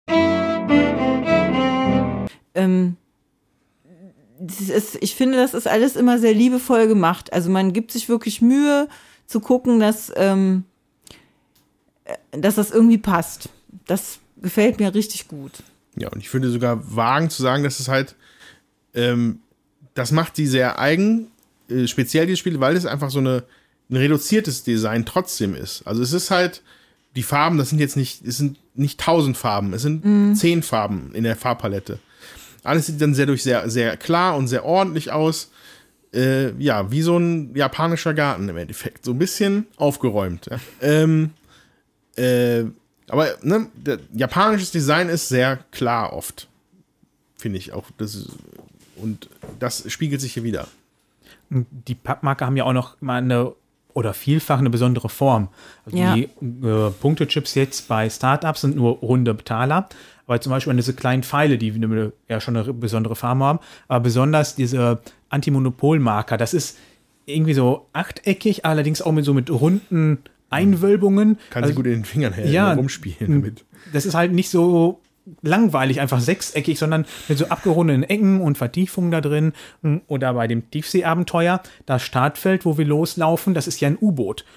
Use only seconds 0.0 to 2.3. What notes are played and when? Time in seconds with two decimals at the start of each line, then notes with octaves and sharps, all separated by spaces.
0.11 F#2 F#3 A3 E4
0.68 E2 C3 E3 A3 D4
0.97 C4
1.24 E2 D3 F#3 E4
1.53 C4
1.82 E2 B2 G3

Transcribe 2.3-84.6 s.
Ähm, ist, ich finde, das ist alles immer sehr liebevoll gemacht. Also man gibt sich wirklich Mühe zu gucken, dass, ähm, äh, dass das irgendwie passt. Das gefällt mir richtig gut. Ja, und ich würde sogar wagen zu sagen, dass es halt, ähm, das macht sie sehr eigen, äh, speziell die Spiele, weil es einfach so eine, ein reduziertes Design trotzdem ist. Also es ist halt, die Farben, das sind jetzt nicht, es sind nicht tausend Farben, es sind zehn Farben in der Farbpalette. Alles sieht dann sehr durch sehr, sehr klar und sehr ordentlich aus. Äh, ja, wie so ein japanischer Garten im Endeffekt. So ein bisschen aufgeräumt. Ja. Ähm, äh, aber ne, der, japanisches Design ist sehr klar oft. Finde ich auch. Das ist, und das spiegelt sich hier wieder. Die Pappmarker haben ja auch noch mal eine oder vielfach eine besondere Form. Also Ja. Die äh, Punktechips jetzt bei Startups sind nur runde Taler, aber zum Beispiel diese kleinen Pfeile, die eine, ja schon eine besondere Farbe haben, aber besonders diese Antimonopolmarker, das ist irgendwie so achteckig, allerdings auch mit so mit runden Einwölbungen. Kann also, sie gut in den Fingern her ja, rumspielen damit. das ist halt nicht so langweilig, einfach sechseckig, sondern mit so abgerundeten Ecken und Vertiefungen da drin. Oder bei dem Tiefseeabenteuer, das Startfeld, wo wir loslaufen, das ist ja ein U-Boot.